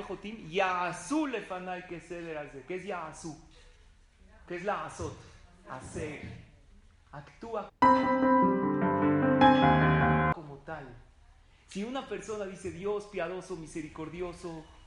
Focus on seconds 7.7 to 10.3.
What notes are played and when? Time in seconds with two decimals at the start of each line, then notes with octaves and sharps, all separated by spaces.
7.82 C4 B5
8.03 C4
8.22 C4
8.42 G3
8.62 D3
8.82 G2
9.02 D3
9.22 C4
9.41 C4 G#5
9.62 D#2
9.81 D#2
10.01 D#2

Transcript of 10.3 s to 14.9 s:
como tal. Si una persona dice Dios piadoso, misericordioso,